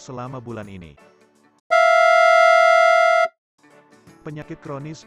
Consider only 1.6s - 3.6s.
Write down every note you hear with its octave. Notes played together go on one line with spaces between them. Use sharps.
E5 F5